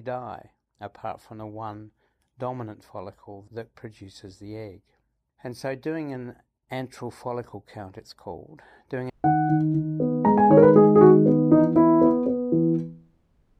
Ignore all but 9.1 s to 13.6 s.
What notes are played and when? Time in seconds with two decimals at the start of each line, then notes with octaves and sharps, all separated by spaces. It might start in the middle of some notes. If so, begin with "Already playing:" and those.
9.24 D#3 F#5
9.49 D#3
9.74 D#3
10.00 B3
10.25 G#3 A#5
10.38 G#5
10.50 D#3 C#5
10.57 A#4
10.62 B4
10.76 G#3 G#4
10.96 G#4
11.01 D#3 F#4
11.26 B3
11.51 E3 D#4
11.76 B3 E4
12.01 B3
12.26 B3
12.52 E3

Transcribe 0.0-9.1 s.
die, apart from the one dominant follicle that produces the egg. And so doing an antral follicle count, it's called, doing